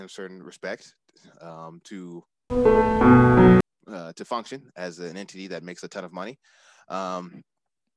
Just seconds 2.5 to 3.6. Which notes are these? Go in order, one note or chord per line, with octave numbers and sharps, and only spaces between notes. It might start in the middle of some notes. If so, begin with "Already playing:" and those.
Already playing: B3
A3
B2
F#3